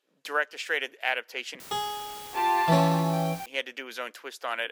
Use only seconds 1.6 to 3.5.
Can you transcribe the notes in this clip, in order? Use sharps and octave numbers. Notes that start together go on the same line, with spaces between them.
G#4
F4 G4 A5
E3 C#4
G5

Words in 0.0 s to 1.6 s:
direct a straight adaptation.